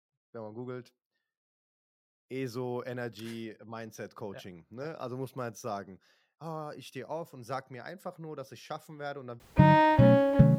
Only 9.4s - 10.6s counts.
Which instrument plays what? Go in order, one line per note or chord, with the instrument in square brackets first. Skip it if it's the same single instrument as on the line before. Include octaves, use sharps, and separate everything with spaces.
[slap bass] G2 D3 F#3 [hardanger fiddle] D#4
[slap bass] B2 F#3 A3 [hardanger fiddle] C#4
[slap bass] C3 D#3 F#3 A3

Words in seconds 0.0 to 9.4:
wenn man googelt? ESO, Energy, Mindset Coaching, ja. ne? Also, muss man jetzt sagen: „Ah, ich stehe auf und sage mir einfach nur, dass ich schaffen werde und dann